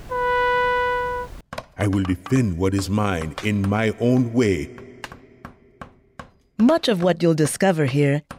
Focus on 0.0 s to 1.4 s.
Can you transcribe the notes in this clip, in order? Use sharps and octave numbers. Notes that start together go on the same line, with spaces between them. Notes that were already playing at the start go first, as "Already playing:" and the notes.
B4